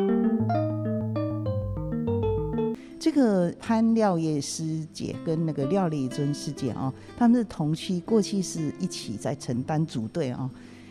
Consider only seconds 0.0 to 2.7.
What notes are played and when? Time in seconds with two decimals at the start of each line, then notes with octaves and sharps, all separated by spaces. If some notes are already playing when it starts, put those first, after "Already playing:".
Already playing: G3 G4
0.09 A#3
0.24 A3
0.40 A2
0.49 F5
0.54 D#4 D#5
0.70 A2
0.85 A3
1.01 A2
1.16 D#4 D5
1.30 A2
1.46 G2 C5
1.62 A1
1.77 D#3
1.92 A#3
2.07 G2 A#4
2.23 A1 A4
2.38 D#3
2.53 A#3 A4